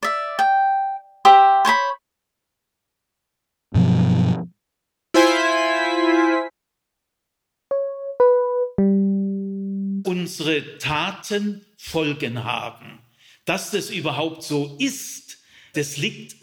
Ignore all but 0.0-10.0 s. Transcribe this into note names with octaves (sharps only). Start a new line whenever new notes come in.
D5 E5
G5
G4 C5 E5
C5 C#5 G5 B5
G2 B2 F3 F#3
E4 F4 C5 G#5 B6
C#5
B4
G3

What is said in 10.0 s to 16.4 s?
unsere Taten Folgen haben. Dass das überhaupt so ist, das liegt